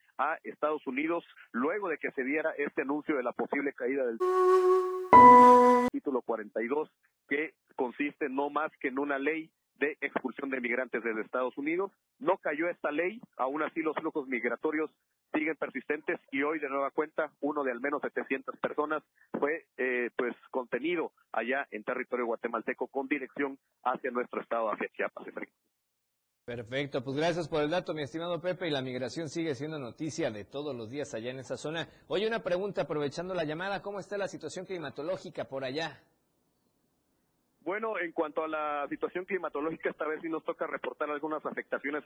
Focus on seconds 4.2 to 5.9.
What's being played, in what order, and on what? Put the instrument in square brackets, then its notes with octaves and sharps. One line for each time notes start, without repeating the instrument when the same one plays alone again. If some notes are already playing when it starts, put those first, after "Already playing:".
Already playing: [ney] F#4
[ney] B3 [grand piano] B5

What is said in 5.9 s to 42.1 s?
título 42, que consiste no más que en una ley de expulsión de migrantes desde Estados Unidos. No cayó esta ley, aún así los flujos migratorios siguen persistentes y hoy de nueva cuenta uno de al menos 700 personas fue eh, pues contenido allá en territorio guatemalteco con dirección hacia nuestro estado, hacia Chiapas. Perfecto, pues gracias por el dato, mi estimado Pepe, y la migración sigue siendo noticia de todos los días allá en esa zona. Oye, una pregunta, aprovechando la llamada, ¿cómo está la situación climatológica por allá? Bueno, en cuanto a la situación climatológica, esta vez sí nos toca reportar algunas afectaciones